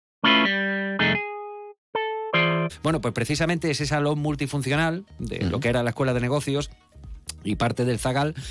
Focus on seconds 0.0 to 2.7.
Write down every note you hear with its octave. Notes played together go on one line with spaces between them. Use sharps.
A3 C#4 E4 F4 A#4 B4
G3
C2 F2 A3 D#4 G#4
G#4
A4
E3 F4 G#4 C5 D5